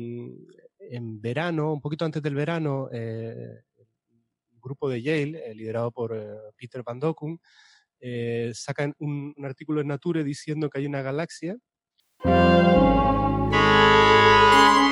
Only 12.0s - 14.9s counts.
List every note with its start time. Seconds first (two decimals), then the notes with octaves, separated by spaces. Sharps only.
12.25 F2 G3 C5 F5
12.76 G#1 C#4
13.52 G#3 A4 C#5 B5
14.52 C#4 C6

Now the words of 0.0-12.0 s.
en verano, un poquito antes del verano, eh, un grupo de Yale, eh, liderado por eh, Peter Van Dokkum, sacan un, artículo en Nature diciendo que hay una galaxia